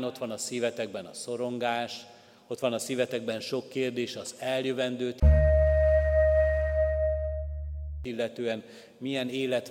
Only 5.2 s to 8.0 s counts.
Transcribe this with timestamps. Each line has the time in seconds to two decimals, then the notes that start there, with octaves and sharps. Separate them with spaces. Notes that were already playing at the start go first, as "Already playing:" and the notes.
5.23 D2 D#5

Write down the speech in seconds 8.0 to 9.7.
illetően, milyen élet